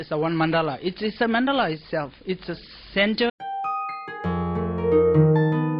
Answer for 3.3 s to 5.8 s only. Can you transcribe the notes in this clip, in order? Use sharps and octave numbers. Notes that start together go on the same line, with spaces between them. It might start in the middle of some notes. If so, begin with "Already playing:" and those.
G5
D#6
C7
G#4
F2
A3
A#4
D#4
D#3
A5
B3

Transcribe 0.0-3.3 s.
as a one mandala. It's, it's a mandala itself. It's a center